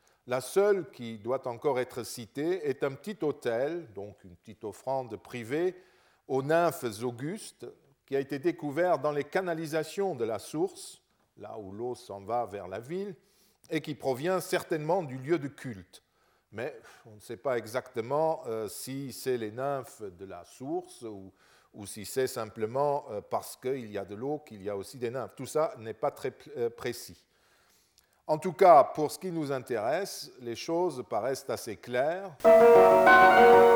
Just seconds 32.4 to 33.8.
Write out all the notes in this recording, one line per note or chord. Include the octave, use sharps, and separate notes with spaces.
A#3 E5
A#3
F#3
F#3
F4 F#5
F#3
F5
A#3 F#5
F#3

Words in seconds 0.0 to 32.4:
La seule qui doit encore être citée est un petit hôtel, donc une petite offrande privée, aux nymphes augustes, qui a été découvert dans les canalisations de la source, là où l'eau s'en va vers la ville, et qui provient certainement du lieu de culte mais on ne sait pas exactement euh, si c'est les nymphes de la source ou, si c'est simplement euh, parce qu'il y a de l'eau qu'il y a aussi des nymphes. Tout ça n'est pas très euh, précis. En tout cas, pour ce qui nous intéresse, les choses paraissent assez claires.